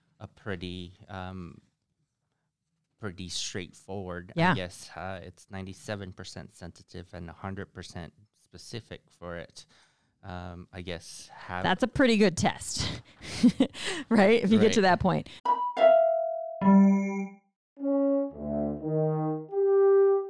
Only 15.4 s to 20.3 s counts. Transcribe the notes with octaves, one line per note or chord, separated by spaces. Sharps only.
B5
E5 F5
G3
C#4
D2
D#3
G4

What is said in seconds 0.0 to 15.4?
a pretty um, pretty straightforward. Yeah. I guess uh, it's ninety-seven percent sensitive and hundred percent specific for it. Um, I guess have That's a pretty good test, right? If you get to that point.